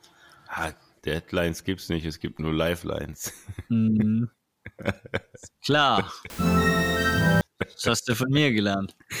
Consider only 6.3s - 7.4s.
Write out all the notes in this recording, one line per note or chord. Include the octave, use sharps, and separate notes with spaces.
E2 C3 F3 A3 E6
A#6
A#6
G6
G#2 E3 G3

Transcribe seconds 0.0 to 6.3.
Ah, Deadlines gibt's nicht, es gibt nur Lifelines. Mhm. Klar,